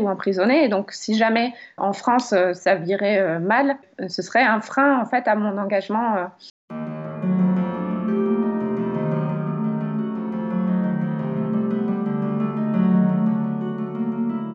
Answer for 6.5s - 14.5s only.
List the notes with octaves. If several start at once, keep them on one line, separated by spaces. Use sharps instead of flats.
D#2
D#2
A2
F#3
F2
F2
D4
A3
G4
A#3
D#4
C3
F2
D#3
F#2
F#2
A3
D#3
A3
F#4
F2
F2
F#3
D#4
D#3
F2
C3
A3
G3
B3
G3
D3
D2
A3
D#4
F#3
D#3
A3
D3
B3
F#4
A3
A#3
A#3
E4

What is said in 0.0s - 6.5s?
ou emprisonnés. Et donc, si jamais en France euh, ça virait euh, mal, ce serait un frein en fait à mon engagement